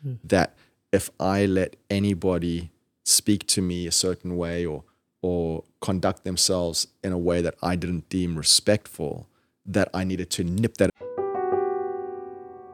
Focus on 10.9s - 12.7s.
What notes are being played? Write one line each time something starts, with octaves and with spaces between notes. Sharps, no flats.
B4
G4
F#4
G4